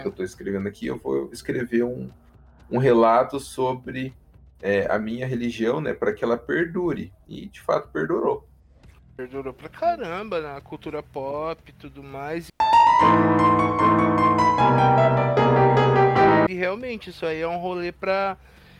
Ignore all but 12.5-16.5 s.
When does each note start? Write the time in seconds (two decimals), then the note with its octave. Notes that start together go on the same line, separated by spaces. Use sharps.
12.60 A5
12.73 A#5
12.87 B5
12.99 G#2 E3 A3 C6
13.39 C6
13.59 C#6
13.79 G#2 E3 A3 C6
13.99 C#6
14.18 C6
14.38 B5
14.58 C2 B2 G3 A#3 G#5
14.78 G5
14.98 E5
15.17 D5
15.37 C2 B2 G3 A#3 G#4
15.56 G4
15.77 G#4
15.96 G4
16.15 A2 E3 G#3 G4
16.28 D#4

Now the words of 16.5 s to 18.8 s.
E realmente, isso aí é um rolê pra